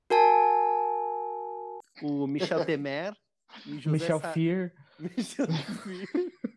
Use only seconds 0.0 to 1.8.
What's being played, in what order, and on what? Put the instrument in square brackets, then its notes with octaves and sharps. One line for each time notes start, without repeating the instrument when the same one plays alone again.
[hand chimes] F#4 A#4 G#5 A5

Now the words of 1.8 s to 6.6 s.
o Michel Temer e José Michel Sa... Fear. Michel Fear.